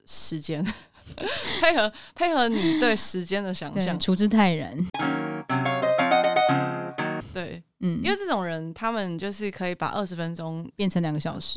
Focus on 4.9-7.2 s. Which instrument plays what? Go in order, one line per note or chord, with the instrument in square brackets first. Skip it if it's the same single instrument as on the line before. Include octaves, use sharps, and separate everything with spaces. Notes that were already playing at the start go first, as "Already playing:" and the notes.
[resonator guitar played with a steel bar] G#5
D#3 F#3 A#3 C#4
C3 F#3 C#4
C#5 F5
C5 D#5
F3 C4 C#5 F5
D#5 F#5
D#5 F#5
D#5 F#5
C#3 F3 G#3 C4
D#3 F#3 A#3